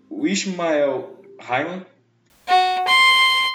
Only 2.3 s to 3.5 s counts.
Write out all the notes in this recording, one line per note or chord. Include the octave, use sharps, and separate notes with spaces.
F#4
C6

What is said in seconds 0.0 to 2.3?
o Ishmael Hyman,